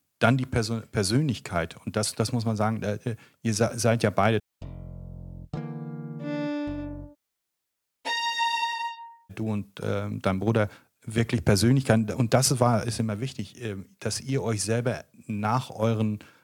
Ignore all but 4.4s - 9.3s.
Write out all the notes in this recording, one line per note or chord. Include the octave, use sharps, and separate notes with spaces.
F1
D3 E3 A#3
D4
F#1
A#5